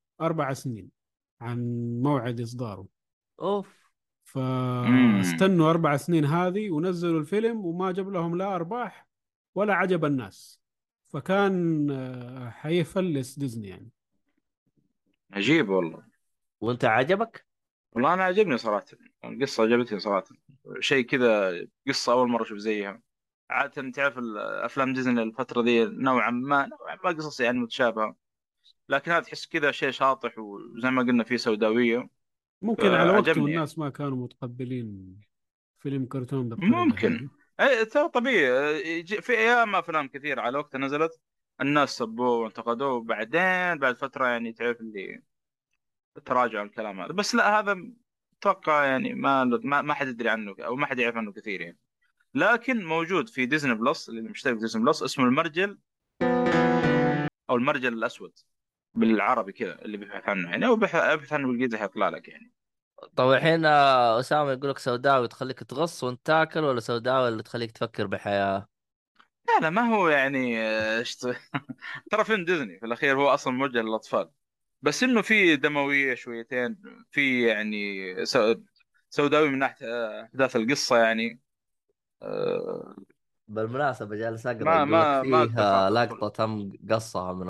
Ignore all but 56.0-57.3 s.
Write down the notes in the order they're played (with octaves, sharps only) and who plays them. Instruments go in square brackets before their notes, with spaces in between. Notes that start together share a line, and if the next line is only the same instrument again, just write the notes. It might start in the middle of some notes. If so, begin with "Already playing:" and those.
[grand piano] F3 [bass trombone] B3
[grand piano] F3
[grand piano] E3 [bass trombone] B3
[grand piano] D3 [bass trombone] B3